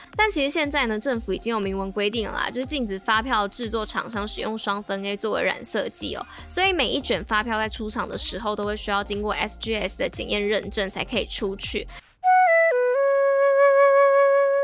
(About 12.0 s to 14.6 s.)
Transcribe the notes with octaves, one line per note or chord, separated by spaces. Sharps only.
F#5
E5
B4
C#5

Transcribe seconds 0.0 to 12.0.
但其实现在呢，政府已经有明文规定了。啊，就是禁止发票制作厂商使用双酚 A 作为染色剂哦，所以每一卷发票在出厂的时之后都会需要经过 SGS 的检验认证才可以出去。